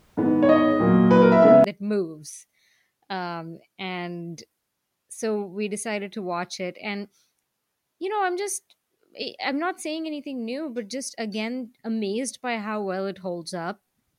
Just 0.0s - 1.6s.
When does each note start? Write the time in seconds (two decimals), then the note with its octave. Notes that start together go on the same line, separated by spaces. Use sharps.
0.17 G#2 D#3 G#3 B3
0.43 C#5
0.49 D#5
0.80 A#2 F#3 A#3
1.11 B4
1.22 A#4
1.32 E5
1.42 C#3 G#3 B3 E5